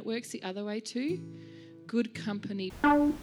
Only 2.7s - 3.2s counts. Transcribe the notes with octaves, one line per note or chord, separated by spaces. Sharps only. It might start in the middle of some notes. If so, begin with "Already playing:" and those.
D4